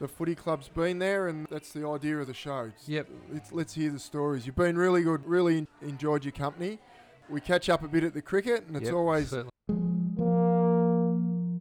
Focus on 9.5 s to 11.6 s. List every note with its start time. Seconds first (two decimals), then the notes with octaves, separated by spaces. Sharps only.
9.69 F3 G#3
10.19 F3 A#3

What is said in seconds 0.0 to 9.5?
the footy club's been there, and that's the idea of the show. It's- Yep. Let's, let's hear the stories. You've been really good. Really enjoyed your company. We catch up a bit at the cricket, and it's Yep, always